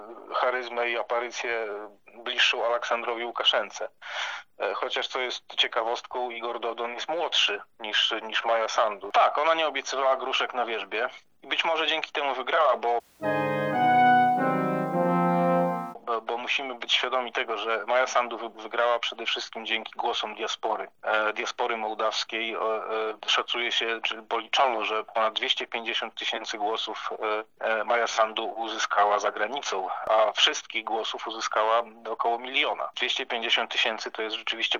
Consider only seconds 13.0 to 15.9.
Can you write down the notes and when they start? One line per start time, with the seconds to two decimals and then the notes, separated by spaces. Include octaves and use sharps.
13.22 G#2 D3 D#4 C5 D#5 G#5
13.72 B2 D#3 B3 F#5
14.37 D#3 F#3 G3 C4
14.93 F3 A#3 C4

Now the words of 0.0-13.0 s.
charyzmę i aparycję bliższą Aleksandrowi Łukaszence. Chociaż co jest ciekawostką, Igor Dodon jest młodszy niż, niż Maja Sandu. Tak, ona nie obiecywała gruszek na wierzbie, być może dzięki temu wygrała, bo,